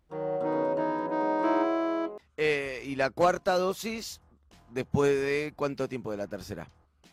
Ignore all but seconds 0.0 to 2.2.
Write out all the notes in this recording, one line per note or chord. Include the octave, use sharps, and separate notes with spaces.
D#3 F#3
B2 D#4
C#3
D#3
E3 D#4
F#3
D#4
G#3
F#3 G#3 E4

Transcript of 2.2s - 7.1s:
Eh, y la cuarta dosis, después de cuánto tiempo de la tercera?